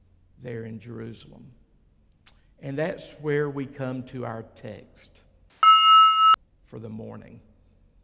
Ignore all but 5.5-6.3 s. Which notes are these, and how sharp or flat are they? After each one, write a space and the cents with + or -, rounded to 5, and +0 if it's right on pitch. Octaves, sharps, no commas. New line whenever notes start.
E6 -20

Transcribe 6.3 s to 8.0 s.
for the morning.